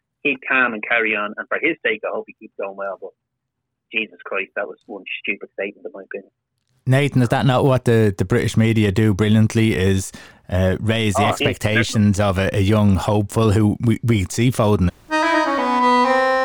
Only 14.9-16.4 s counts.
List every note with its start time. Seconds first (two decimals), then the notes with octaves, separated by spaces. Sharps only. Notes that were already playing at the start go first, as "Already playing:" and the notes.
15.11 D#4
15.23 E4
15.34 D#4
15.46 C#4
15.59 B3
15.81 B3
16.05 C4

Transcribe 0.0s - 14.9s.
keep calm and carry on. And for his sake, I hope he keeps going well. But Jesus Christ, that was one stupid statement, in my opinion. Nathan, is that not what the, the British media do brilliantly? Is uh, raise the oh, expectations of a, a, young hopeful who we, we see Foden